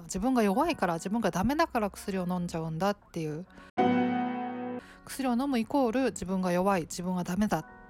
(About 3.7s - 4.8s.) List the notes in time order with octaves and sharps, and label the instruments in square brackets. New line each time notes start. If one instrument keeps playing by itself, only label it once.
[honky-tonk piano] A2 F#3 B3 F#5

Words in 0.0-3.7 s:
自分が弱いから自分がダメだから薬を飲んじゃうんだっていう。